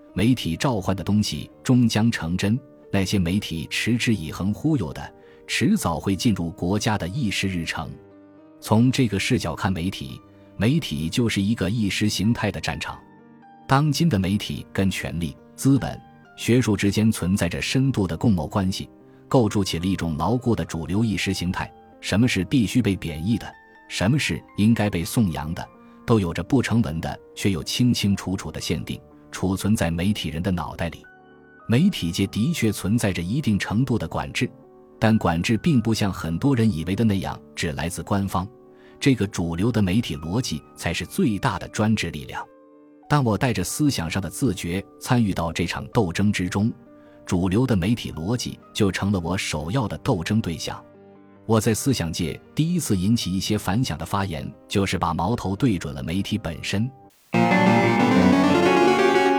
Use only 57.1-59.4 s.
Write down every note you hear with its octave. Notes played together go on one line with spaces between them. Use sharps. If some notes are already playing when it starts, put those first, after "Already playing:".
A#2 F3
F#3 D4
A#2 G3
A#2
D3 B3
F#2 C4
B3
F#2 C#4
D4
D3 F4
F4
C#4 F#4
F4
A#3
F#4
C#4 G4
C#4 F#4